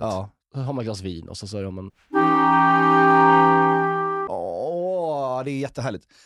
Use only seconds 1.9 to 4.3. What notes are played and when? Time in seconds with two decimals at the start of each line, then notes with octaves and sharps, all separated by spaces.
2.14 E3 C#4 D#4 G4